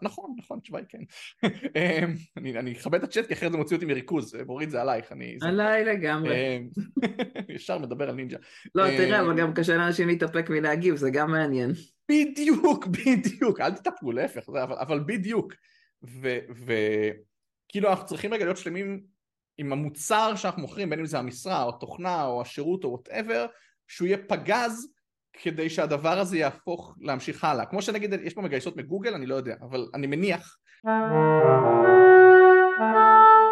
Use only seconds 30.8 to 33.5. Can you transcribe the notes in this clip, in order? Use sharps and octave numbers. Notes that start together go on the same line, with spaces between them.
A3
D#3
C3
A#2
F#4
A3
A4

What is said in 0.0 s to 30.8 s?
נכון, נכון, התשובה היא כן. אמ, אני אכבד את הצ'אט כי אחרת זה מוציא אותי מריכוז, מורית זה עלייך. עליי לגמרי. אמ, ישר מדבר על נינג'ה. לא, תראה, אמ, אבל גם קשה לאנשים להתאפק מלהגיב, זה גם מעניין. בדיוק, בדיוק, אל תתאפקו, להפך, אבל בדיוק. וכאילו אנחנו צריכים רגע להיות שלמים עם המוצר שאנחנו מוכרים, בין אם זה המשרה או תוכנה או השירות או whatever, שהוא יהיה פגז כדי שהדבר הזה יהפוך להמשיך הלאה. כמו שנגיד, יש פה מגייסות מגוגל, אני לא יודע, אבל אני מניח